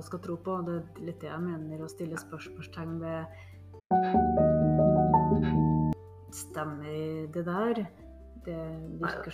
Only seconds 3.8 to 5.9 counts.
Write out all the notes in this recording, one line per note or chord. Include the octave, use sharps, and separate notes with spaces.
F#3 F#5
D#2 F#5
D#3 D#5
D#3
D#5
F#3
F#5
D#3
A5
D#2
D#3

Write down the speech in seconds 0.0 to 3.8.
skal tro på. Det er litt det jeg mener å stille spørsmålstegn ved